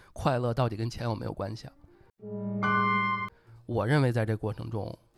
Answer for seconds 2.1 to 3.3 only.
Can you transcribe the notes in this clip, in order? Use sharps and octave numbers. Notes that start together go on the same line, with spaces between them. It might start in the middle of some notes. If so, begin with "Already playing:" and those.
A2 G3 G#3
C6 D6 F#6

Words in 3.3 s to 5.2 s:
我认为在这过程中